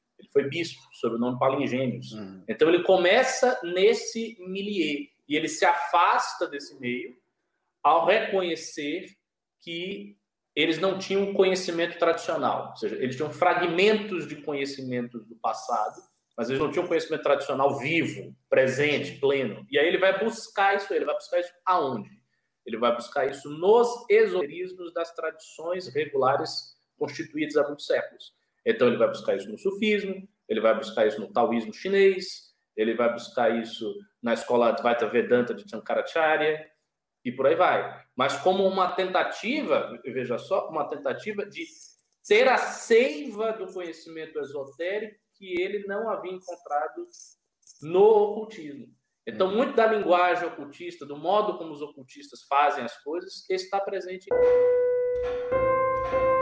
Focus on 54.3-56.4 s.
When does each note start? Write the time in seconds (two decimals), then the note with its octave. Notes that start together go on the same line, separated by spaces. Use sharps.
54.31 B4
55.52 C5
56.12 C5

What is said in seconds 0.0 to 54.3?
Ele foi bispo, sob o nome Palingênios. Uhum. Então ele começa nesse milieu e ele se afasta desse meio ao reconhecer que eles não tinham conhecimento tradicional, ou seja, eles tinham fragmentos de conhecimentos do passado mas eles não tinham conhecimento tradicional vivo, presente, pleno. E aí ele vai buscar isso, ele vai buscar isso aonde? Ele vai buscar isso nos esoterismos das tradições regulares constituídas há muitos séculos. Então ele vai buscar isso no sufismo, ele vai buscar isso no taoísmo chinês, ele vai buscar isso na escola Advaita Vedanta de Shankaracharya e por aí vai. Mas como uma tentativa, veja só, uma tentativa de ter a seiva do conhecimento esotérico que ele não havia encontrado no ocultismo. Então, muito da linguagem ocultista, do modo como os ocultistas fazem as coisas, está presente